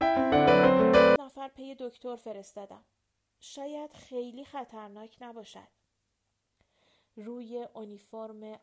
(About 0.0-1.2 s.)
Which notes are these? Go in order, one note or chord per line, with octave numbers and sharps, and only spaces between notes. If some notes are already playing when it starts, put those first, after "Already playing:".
E4 E5 G5
C4
D3 D5 F#5
F#3 B4 D5
C4 C5
A3
B4 D5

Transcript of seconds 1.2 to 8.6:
نفر پی دکتر فرستادم. شاید خیلی خطرناک نباشد. روی اونیفرم